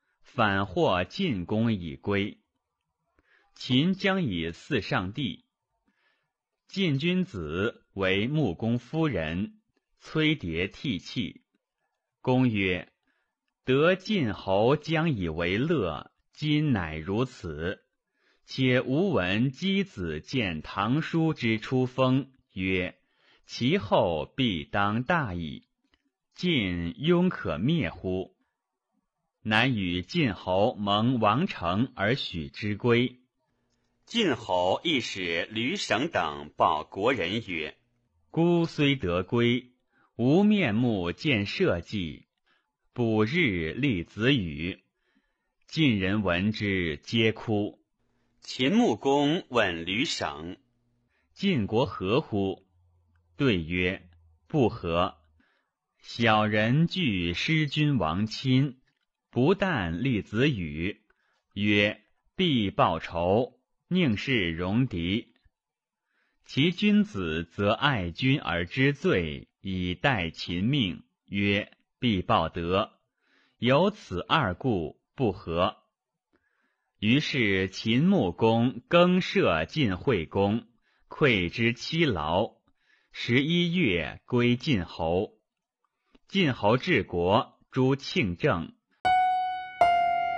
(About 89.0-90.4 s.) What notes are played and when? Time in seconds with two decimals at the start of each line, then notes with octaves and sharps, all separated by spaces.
89.05 F#5
89.81 F5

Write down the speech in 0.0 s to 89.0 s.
反获晋公以归。秦将以祀上帝。晋君子为穆公夫人，崔蝶涕泣。公曰：“得晋侯将以为乐。”今乃如此，且吾闻箕子见唐叔之出封，曰：“其后必当大矣。”晋庸可灭乎？乃与晋侯盟王城而许之归。晋侯亦使吕省等报国人曰：“孤虽得归，无面目见社稷，卜日立子语。”晋人闻之，皆哭。秦穆公问吕省：“晋国何乎？”对曰：“不和。小人惧失君王亲，不但立子羽，曰必报仇，宁是戎狄？其君子则爱君而知罪，以待秦命，曰必报德。有此二故。”不和，于是秦穆公更设晋惠公，馈之七劳。十一月归晋侯。晋侯治国，诸庆政，